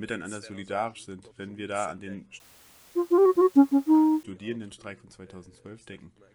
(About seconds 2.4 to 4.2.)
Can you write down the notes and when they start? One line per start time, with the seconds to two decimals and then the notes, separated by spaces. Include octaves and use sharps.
2.96 F4
3.11 F4
3.18 G4
3.25 F#4
3.37 F4
3.41 F#4
3.56 C#4
3.72 C#4
3.87 D#4